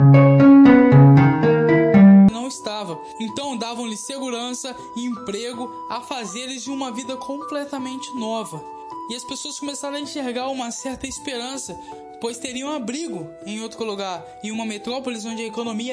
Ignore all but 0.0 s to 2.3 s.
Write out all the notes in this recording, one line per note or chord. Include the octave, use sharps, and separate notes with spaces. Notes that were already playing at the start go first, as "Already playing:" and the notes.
Already playing: C#3
C#5
C#4
B3
C#3
D#3
A#3
E4
G3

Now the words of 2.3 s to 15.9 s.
não estava. Então davam-lhes segurança e emprego a fazeres de uma vida completamente nova. E as pessoas começaram a enxergar uma certa esperança, pois teriam abrigo em outro lugar, em uma metrópole onde a economia